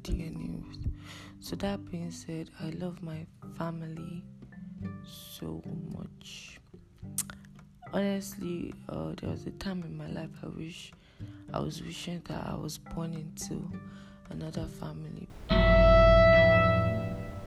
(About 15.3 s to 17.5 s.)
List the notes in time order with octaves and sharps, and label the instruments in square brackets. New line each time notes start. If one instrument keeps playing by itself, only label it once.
[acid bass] G1 [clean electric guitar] F2 A2 F#3 [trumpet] E5
[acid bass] G2